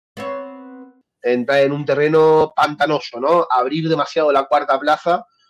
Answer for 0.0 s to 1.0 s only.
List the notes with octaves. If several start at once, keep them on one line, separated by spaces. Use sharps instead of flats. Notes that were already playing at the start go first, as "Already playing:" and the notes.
B3 C4 C#5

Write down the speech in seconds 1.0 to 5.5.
entrar en un terreno pantanoso, ¿no? Abrir demasiado la cuarta plaza